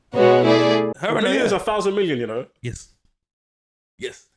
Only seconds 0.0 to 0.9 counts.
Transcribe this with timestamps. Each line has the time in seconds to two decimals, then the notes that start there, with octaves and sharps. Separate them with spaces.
0.14 B2 G#3 B3 F#4 C#5
0.43 A3 E4 G#4 D5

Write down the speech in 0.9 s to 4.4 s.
her a billion is a thousand million. You know, yes, yes.